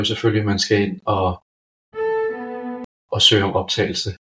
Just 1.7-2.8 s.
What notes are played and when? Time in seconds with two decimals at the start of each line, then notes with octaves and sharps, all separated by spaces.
1.94 A4
2.32 B3